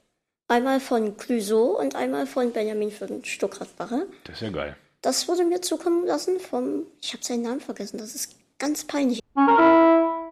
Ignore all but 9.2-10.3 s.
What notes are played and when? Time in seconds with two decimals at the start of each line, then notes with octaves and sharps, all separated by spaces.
9.37 C#4
9.47 A#4
9.58 E4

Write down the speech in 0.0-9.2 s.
Einmal von Clouseau und einmal von Benjamin von Stuckrad Barre. Das ist ja geil. Das wurde mir zukommen lassen vom, ich habe seinen Namen vergessen, das ist ganz peinlich.